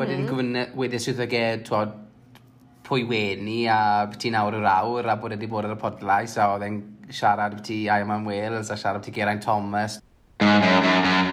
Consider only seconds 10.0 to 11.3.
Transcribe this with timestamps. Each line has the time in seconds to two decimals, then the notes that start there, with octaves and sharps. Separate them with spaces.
10.41 G#2
10.62 F#2
10.83 F#2
11.05 F#2